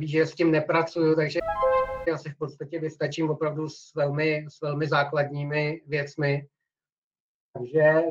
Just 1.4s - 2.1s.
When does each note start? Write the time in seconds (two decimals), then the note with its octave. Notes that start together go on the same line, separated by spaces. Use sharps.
1.41 E5
1.48 G#5
1.55 C6
1.62 C5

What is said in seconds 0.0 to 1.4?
ví, že s tím nepracuju, takže